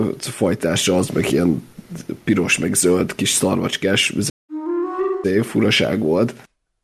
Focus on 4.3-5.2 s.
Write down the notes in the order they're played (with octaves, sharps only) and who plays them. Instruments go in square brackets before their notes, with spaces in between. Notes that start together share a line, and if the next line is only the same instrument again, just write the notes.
[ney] D#4
F4
F#4
G4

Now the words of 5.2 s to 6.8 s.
furaság volt